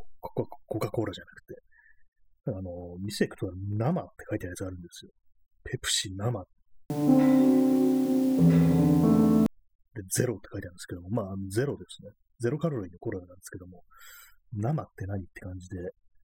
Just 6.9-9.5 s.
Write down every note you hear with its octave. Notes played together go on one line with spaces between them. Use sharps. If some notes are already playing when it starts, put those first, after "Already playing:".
Already playing: D3
C4
F#4
F#4
C4
E2
D3
A3